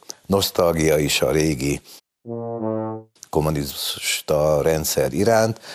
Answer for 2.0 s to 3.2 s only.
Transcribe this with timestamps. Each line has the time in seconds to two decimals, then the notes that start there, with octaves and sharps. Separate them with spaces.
2.26 A#2
2.59 A2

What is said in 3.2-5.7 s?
kommunista rendszer iránt.